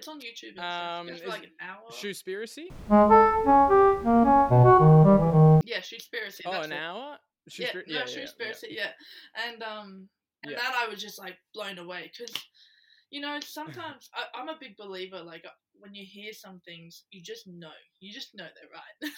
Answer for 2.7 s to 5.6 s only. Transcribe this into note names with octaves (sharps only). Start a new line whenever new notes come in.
G#3
A4
C#4
G4
A#3
C#4
B2
F#4
D#3
G3
E3
D#3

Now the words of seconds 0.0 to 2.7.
It's on YouTube. Um, it's for like an hour. Shoespiracy.